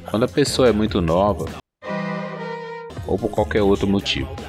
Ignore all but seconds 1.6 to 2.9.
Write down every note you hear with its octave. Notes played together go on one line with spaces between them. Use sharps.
E3 G3 G4 B4 C5 D#5
A#4 B4